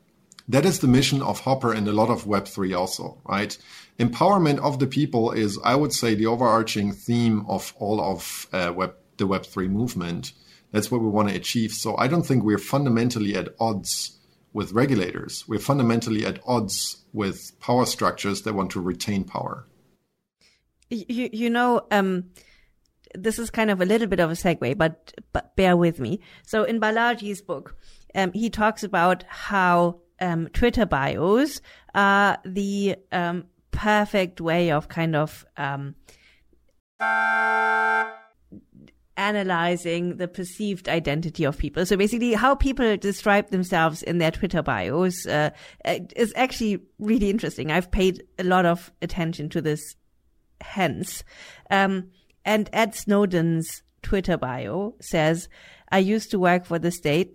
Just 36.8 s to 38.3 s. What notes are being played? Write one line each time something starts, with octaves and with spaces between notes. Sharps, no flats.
A3 A4 F5 G5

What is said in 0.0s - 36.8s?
That is the mission of HOPR and a lot of Web3 also, right? Empowerment of the people is, I would say, the overarching theme of all of uh, Web, the Web3 movement. That's what we want to achieve. So I don't think we're fundamentally at odds with regulators. We're fundamentally at odds with power structures that want to retain power. You, you know, um, this is kind of a little bit of a segue, but, but bear with me. So in Balaji's book, um, he talks about how um, Twitter bios are the um, perfect way of kind of um,